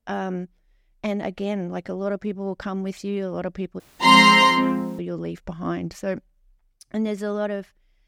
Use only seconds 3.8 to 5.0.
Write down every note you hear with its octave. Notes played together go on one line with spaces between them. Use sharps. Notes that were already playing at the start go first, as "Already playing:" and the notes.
F3 G#3 C4 A#5 C6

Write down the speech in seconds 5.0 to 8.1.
you'll leave behind. So, and there's a lot of